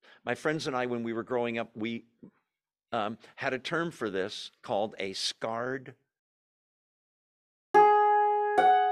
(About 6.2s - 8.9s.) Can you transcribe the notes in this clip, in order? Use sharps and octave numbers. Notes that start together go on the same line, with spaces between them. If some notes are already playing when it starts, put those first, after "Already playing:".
G#4
F#5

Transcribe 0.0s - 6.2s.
My friends and I, when we were growing up, we um, had a term for this called a scarred